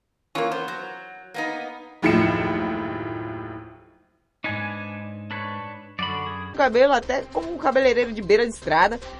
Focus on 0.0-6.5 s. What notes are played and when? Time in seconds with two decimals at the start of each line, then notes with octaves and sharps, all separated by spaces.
0.35 E3 A#3 C#4 F4
0.52 B3 C5
0.68 F#3
1.34 A#3 B3 D#4
2.02 F#1 D#2 A2 F3 C#7 E7
4.44 G#2 D4 D#4 B4 G#5
5.31 D4 B4 C#5
5.99 F#2 D3 F#4 D5 B5
6.26 G#4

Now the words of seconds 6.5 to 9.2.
cabelo até como um cabeleireiro de beira de estrada,